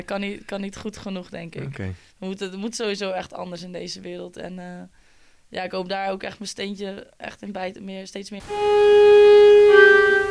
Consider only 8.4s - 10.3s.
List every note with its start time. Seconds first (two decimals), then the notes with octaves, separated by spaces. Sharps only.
8.51 G#4
9.70 G4